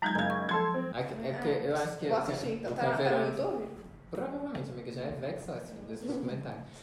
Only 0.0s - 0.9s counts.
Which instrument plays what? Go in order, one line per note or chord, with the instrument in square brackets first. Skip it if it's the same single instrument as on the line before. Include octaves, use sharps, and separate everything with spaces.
[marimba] F#3 G#3 D#4 [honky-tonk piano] A#5 G6 G#6
[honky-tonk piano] F#1 G#6 [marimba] F5 G#5
[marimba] C#6
[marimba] F3 [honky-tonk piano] A4 C6 G#6
[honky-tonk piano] C4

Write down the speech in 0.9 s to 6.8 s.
É porque eu acho que. Vou assistir, então tá, tá no YouTube? Provavelmente, amiga, já é vexo esse desse documentário.